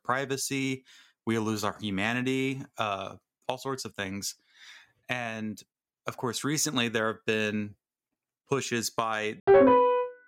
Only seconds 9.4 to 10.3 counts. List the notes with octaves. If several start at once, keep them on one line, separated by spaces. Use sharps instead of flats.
G4
C#5
C4
B4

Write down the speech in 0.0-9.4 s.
privacy. We'll lose our humanity uh, all sorts of things. And of course recently there have been pushes by